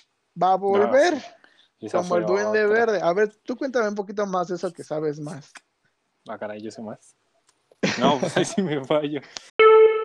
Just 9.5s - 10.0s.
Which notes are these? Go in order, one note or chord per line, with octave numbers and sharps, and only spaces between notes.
A4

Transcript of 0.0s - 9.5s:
va a volver sí. Como el Duende otra. Verde. A ver, tú cuéntame un poquito más de eso que sabes más. Ah, caray, yo sé más. No, pues ahí sí me fallo.